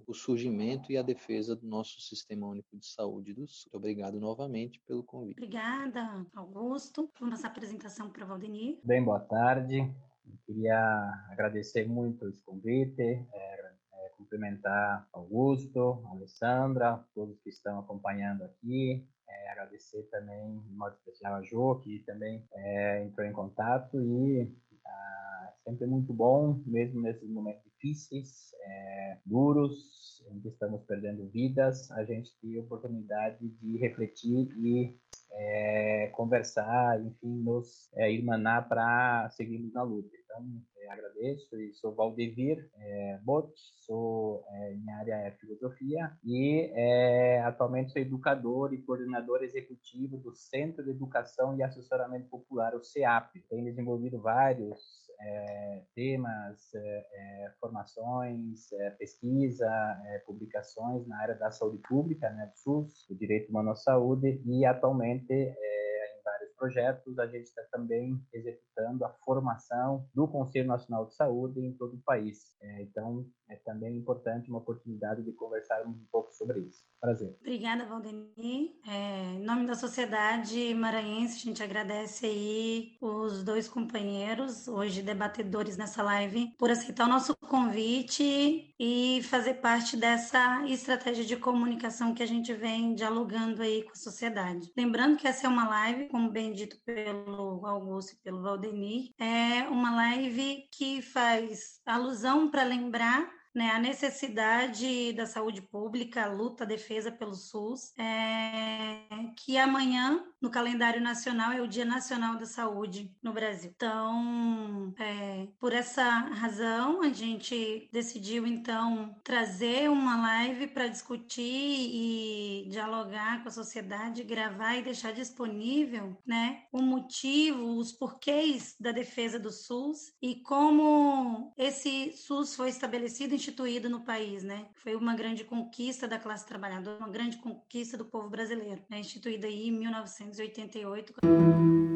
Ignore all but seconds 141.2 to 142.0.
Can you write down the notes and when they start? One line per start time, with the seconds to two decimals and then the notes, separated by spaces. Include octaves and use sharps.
141.23 E3
141.39 E3